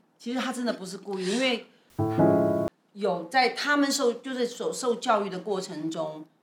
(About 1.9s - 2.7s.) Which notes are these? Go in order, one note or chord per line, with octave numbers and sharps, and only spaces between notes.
A2
F3 G#3 C#4 E4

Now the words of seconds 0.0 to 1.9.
其实他真的不是故意，因为